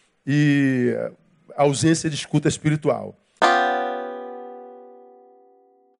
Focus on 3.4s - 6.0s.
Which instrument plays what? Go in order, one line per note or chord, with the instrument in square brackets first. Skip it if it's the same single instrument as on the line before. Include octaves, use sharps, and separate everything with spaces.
[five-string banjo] B3 C#4 F4 G4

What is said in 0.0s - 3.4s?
E ausência de escuta espiritual.